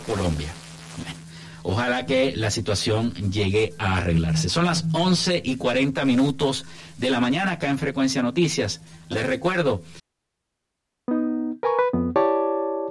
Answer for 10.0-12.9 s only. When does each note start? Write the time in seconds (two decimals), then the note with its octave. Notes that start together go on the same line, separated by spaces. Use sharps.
11.08 B3 D#4
11.63 A#4 B4 G#5 A#5 C#6
11.79 B4
11.93 F2 B3
12.16 E4 G4 C#5 D5 A5 D6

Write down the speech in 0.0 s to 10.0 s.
Colombia. Ojalá que la situación llegue a arreglarse. Son las 11 y 40 minutos de la mañana acá en Frecuencia Noticias. Les recuerdo,